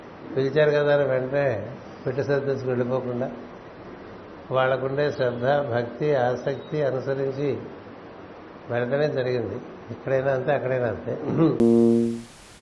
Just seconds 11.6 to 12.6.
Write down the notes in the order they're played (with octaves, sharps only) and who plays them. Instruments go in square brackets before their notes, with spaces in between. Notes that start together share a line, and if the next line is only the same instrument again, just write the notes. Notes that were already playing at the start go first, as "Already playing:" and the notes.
Already playing: [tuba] A#2